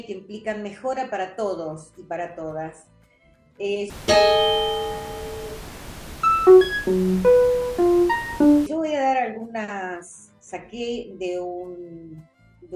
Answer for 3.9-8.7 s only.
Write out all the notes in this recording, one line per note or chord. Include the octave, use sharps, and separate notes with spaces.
A4 D#5 G#5
E6
F#4
G#6
F#3
B4
F4
A#5
D4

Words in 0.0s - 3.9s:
y que implican mejora para todos y para todas. Eh,